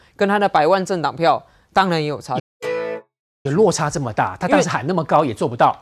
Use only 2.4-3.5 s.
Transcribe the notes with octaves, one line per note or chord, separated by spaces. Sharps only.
A2 E3 A3 B4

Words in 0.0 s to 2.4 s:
跟他的百万政党票当然也有差距。